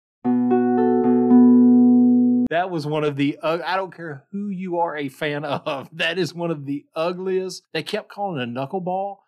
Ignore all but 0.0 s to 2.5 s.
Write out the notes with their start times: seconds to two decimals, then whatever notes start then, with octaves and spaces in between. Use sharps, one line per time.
0.24 B2
0.50 F#4
0.77 A4
1.04 B2
1.30 B3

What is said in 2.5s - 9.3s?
That was one of the, uh, I don't care who you are a fan of, that is one of the ugliest. They kept calling it a knuckleball.